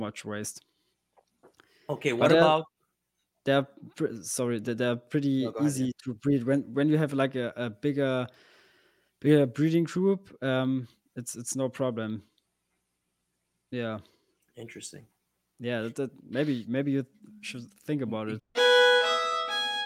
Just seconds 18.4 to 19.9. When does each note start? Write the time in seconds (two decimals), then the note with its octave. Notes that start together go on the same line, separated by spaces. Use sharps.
18.55 B4 G#5
19.03 E5 D#6
19.49 G#5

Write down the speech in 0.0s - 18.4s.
much waste. Okay, what uh, about they're sorry they- they're pretty No, go ahead, easy to breed when when you have like a, a bigger bigger breeding group um it's it's no problem yeah interesting? Yeah that, that- maybe maybe you should think about it